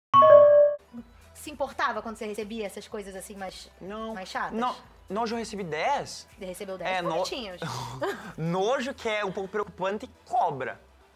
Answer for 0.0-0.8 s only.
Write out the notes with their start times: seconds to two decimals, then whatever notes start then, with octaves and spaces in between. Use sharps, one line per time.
0.14 C#6
0.22 D#5
0.30 D5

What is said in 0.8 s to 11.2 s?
se importava quando você recebia essas coisas assim mais, Não. mais chatas? Não. Nojo eu recebi 10. Você recebeu 10 É, no-. Nojo, que é um pouco preocupante, cobra.